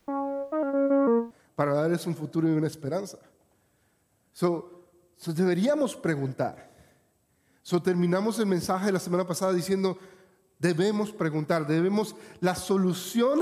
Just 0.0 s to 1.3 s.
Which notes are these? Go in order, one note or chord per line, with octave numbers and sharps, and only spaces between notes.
C#4
D#4
C#4
C#4
C#4
A#3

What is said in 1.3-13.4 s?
para darles un futuro y una esperanza. So, deberíamos preguntar. So, terminamos el mensaje de la semana pasada diciendo, Debemos preguntar, debemos, la solución